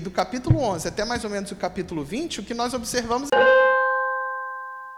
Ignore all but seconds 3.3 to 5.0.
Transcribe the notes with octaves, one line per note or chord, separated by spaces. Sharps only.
C5 G#5 C6 G6